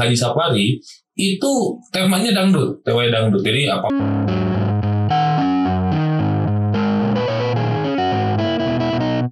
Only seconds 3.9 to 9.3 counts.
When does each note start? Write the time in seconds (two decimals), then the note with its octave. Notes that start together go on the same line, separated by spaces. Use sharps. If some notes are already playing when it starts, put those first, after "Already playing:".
Already playing: C#4 G#5
4.00 G#2
4.28 F#3
4.54 G#2
4.83 G#2
5.10 D#3 F#5
5.38 C#4
5.65 F#2
5.92 D#3
6.19 G#2
6.47 G#2
6.74 G#3 A#4
7.02 A#2
7.16 B4
7.28 A#2 C#5
7.40 B4
7.56 D#3 G#4
7.84 C#4
7.98 F#4
8.12 G#2
8.38 A#3 E4
8.60 E4
8.66 B2
8.80 E4
8.93 B2
9.00 D#4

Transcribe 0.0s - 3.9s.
Haji Safari itu temanya dangdut, temanya dangdut. Jadi apa